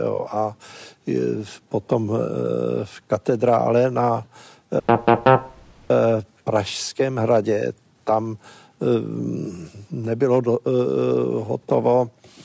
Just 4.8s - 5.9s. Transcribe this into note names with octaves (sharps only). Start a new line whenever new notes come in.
A#2
A#2
C3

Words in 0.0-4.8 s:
jo? A potom e, v katedrále na